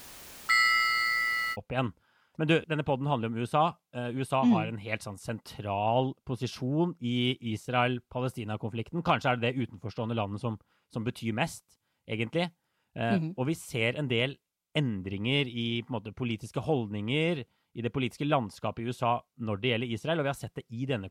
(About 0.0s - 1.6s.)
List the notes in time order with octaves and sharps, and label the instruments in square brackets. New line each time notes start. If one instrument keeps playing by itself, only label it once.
[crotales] E6 B6 C7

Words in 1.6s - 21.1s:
opp igjen. Men du, denne poden handler om USA. Uh, USA mm. har en helt sånn sentral posisjon i Israel-Palestina-konflikten. Kanskje er det det utenforstående landet som, som betyr mest, egentlig. Mm. Og vi ser en del endringer i på en måte, politiske holdninger, i det politiske landskapet i USA når det gjelder Israel, og vi har sett det i denne